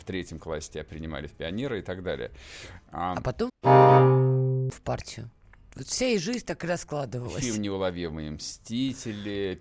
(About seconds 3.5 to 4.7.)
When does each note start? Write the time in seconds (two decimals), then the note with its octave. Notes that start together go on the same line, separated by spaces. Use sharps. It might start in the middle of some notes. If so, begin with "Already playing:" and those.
3.65 C3 G3 A#3 D#4 G#4